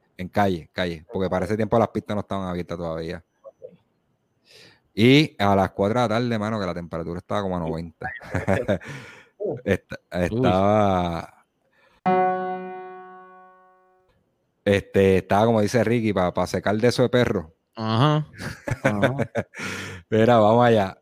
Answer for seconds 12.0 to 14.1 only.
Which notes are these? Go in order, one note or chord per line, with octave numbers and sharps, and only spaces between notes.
F#3 F#5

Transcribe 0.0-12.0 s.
En calle, calle, porque para ese tiempo las pistas no estaban abiertas todavía. Y a las 4 de la tarde, mano, que la temperatura estaba como a 90. estaba,